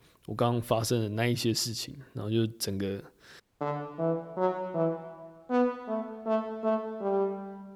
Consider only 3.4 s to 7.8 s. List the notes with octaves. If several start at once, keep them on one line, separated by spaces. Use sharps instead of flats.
D3
E3
F#3
E3
B3
A3
A3
A3
G3